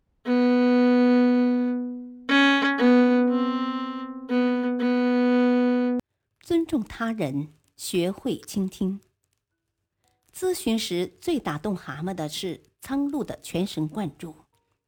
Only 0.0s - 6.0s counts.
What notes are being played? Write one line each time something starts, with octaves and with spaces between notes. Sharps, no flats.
B3
C#4
B3
C4
B3
B3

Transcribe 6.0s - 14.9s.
尊重他人，学会倾听。咨询时最打动蛤蟆的是苍鹭的全神贯注，